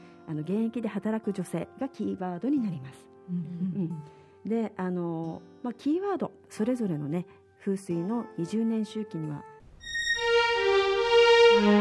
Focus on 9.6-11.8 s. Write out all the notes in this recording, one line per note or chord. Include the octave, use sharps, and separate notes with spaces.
A#6
A#4
G4
A#4
G#3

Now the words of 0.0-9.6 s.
あの現役で働く女性がキーワードになります。い。んであの、まあ、キーワードそれぞれのね 風水の20年周期には